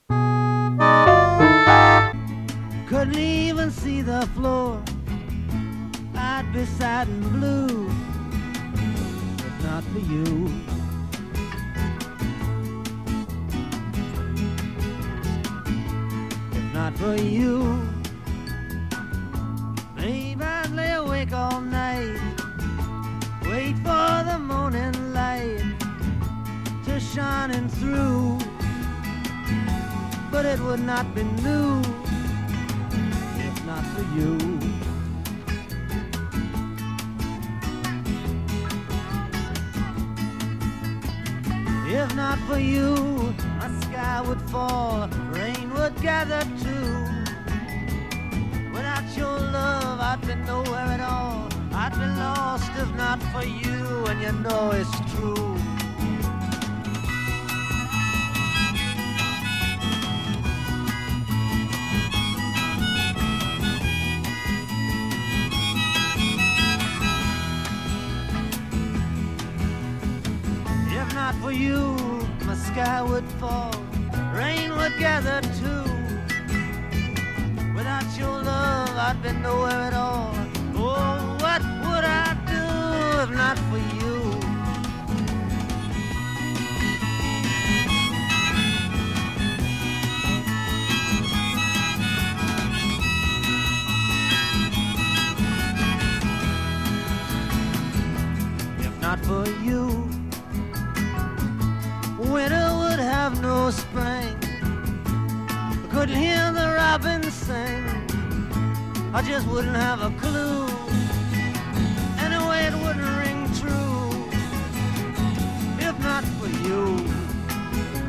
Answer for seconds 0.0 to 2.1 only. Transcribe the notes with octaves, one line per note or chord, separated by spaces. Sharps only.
B2 G#4
G#3 D#4 D5 D#5
G1 F4 F#4 D#5 F5
D#3 D#4 E4 A4
G#1 D#4 F4 G4 D#5 F#5 G#5